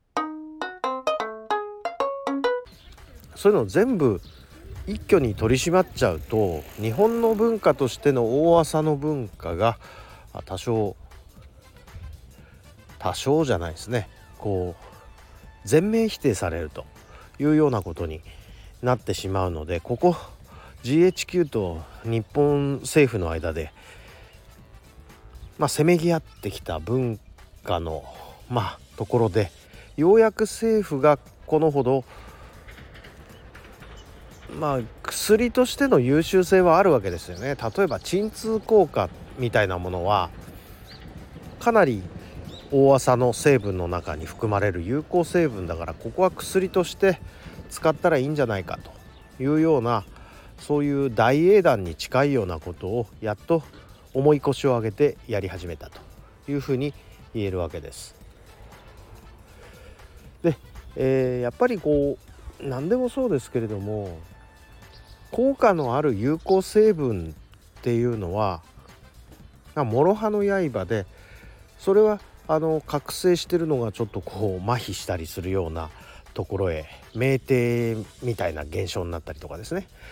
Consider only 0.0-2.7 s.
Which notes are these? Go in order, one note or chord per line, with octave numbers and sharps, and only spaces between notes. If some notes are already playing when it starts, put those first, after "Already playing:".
D#4
F#4
C4
D#5
A3
G#4
F5
C#5
C#4
B4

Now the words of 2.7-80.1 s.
そういうのを全部一挙に取り締まっちゃうと日本の文化としての大麻の文化が多少多少じゃないですね。こう全面否定されるというようなことになってしまうのでここ GHQ と日本政府の間で、まあ、せめぎ合ってきた文化の、まあ、ところでようやく政府がこのほどまあ薬としての優秀性はあるわけですよね。例えば鎮痛効果みたいなものはかなり大麻の成分の中に含まれる有効成分だからここは薬として使ったらいいんじゃないかというようなそういう大英断に近いようなことをやっと重い腰を上げてやり始めたというふうに言えるわけです。で、えー、やっぱりこう何でもそうですけれども効果のある有効成分っていうのは諸刃の刃でそれはあの覚醒してるのがちょっとこう麻痺したりするようなところへ酩酊みたいな現象になったりとかですね。